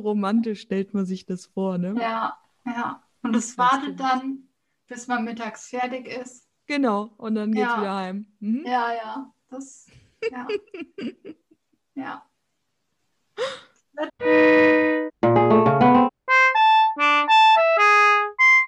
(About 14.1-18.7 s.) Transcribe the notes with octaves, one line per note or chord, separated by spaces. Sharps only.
D#4 B4
A#2
G#4
A3
C#3
B3
C4
C5
A5
D4
A5
E5
G#4
C6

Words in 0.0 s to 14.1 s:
romantisch stellt man sich das vor, ne? Ja, ja. Und es wartet dann, bis man mittags fertig ist. Genau, und dann geht's ja. wieder heim. Mhm. Ja, ja. Das, ja. ja. Wäre